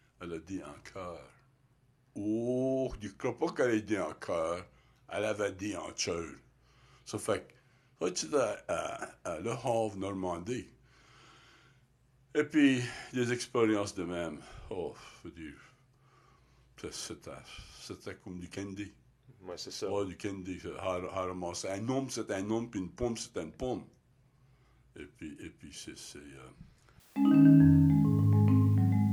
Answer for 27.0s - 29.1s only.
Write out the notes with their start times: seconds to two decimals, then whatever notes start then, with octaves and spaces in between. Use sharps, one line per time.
27.16 G#3 C#4
27.25 D#4
27.31 D#3 C#4
27.46 D#3
27.60 F2
27.75 F2
27.90 G#3
28.05 G#2
28.19 G#2
28.33 G#3
28.48 G#2 C4
28.63 G#2
28.78 F#3
28.92 G#3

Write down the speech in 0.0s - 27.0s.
elle a dit en cœur. Oh, je ne crois pas qu'elle ait dit en cœur. Elle avait dit en cheur. Ça fait que, ça, c'était à, à, à Le Havre, Normandie. Et puis, des expériences de même. Oh, je veux dire, c'est- c'était, comme du candy. Ouais, c'est ça. Du har ramassé. Un homme, c'est un homme, puis une pomme, c'est une pomme. Et puis, et puis c'est. c'est euh,